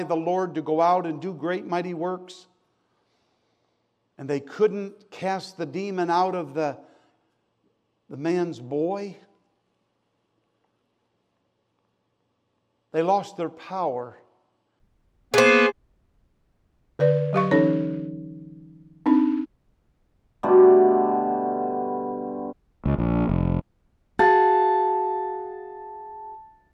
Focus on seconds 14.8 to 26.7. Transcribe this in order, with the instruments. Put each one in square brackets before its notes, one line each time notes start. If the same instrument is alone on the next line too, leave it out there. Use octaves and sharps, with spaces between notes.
[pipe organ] A#3 B3 B4 [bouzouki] G#4 C5
[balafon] D3 B4 D5
F#3 G4 F5 C#6
E3 C#4 D#4 A4 C#5
C4 D4 D#4
[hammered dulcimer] B2 D3 G3 A3
[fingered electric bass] C#2
A#1
F1
[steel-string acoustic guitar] F#4 G#4 F5 [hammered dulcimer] A5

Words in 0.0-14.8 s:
the Lord to go out and do great mighty works? And they couldn't cast the demon out of the, the man's boy? They lost their power